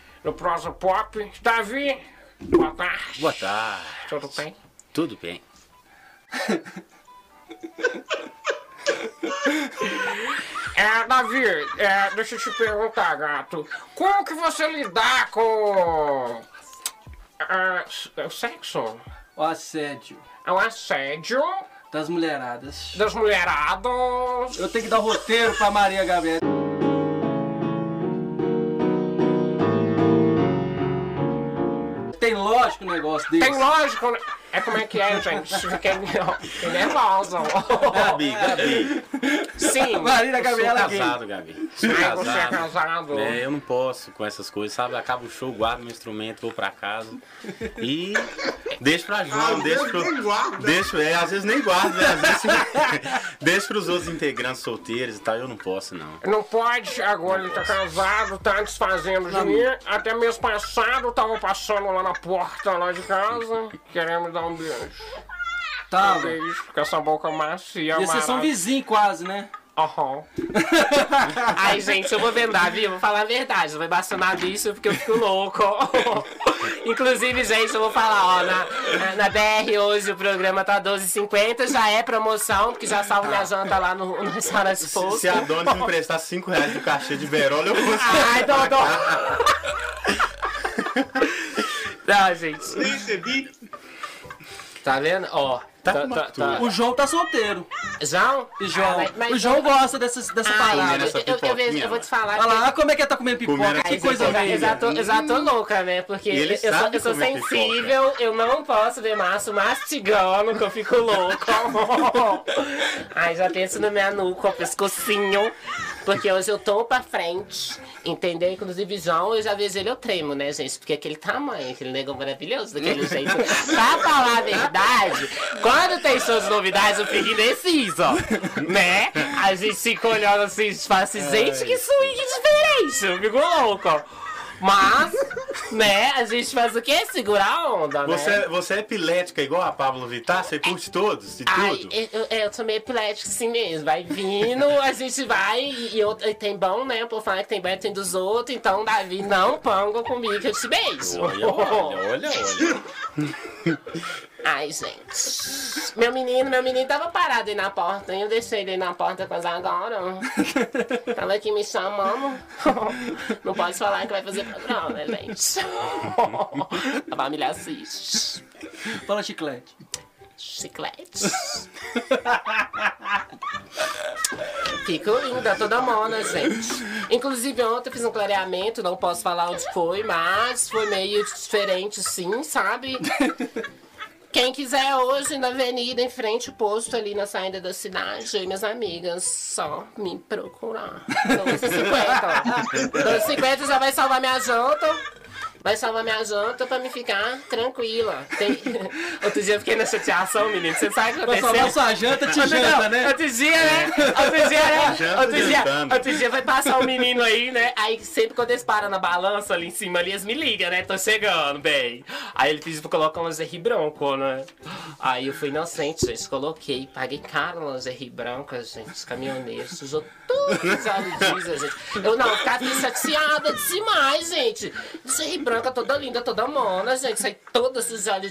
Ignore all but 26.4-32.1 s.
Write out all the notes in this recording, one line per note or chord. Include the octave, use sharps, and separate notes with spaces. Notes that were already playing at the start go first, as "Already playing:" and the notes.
G2 D#3 G#3 C#4
G2 D#3 G#3 C#4
C#3 E3 A3 C#4
C#3 E3 A3 C#4
D#3 F#3 A#3
D#3 F#3 A#3
D#3 F#3 B3 D#4
D#3 F#3 B3 D#4
A2 E3 G3 A#3
A2 E3 G3 A#3
C#2 C#3 F#3
C#2 C#3 F#3
D2 D3 F3 A#3 C#4
D2 D3 F3 A#3 C#4
A#2 G3